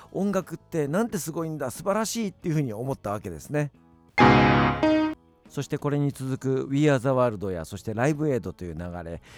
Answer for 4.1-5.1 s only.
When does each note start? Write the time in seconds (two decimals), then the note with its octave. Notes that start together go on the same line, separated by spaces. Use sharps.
4.18 C#2 G#2 B2 G#5 C7
4.83 D#4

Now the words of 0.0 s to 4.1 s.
音楽ってなんてすごいんだ、素晴らしいっていうふうに思ったわけですね。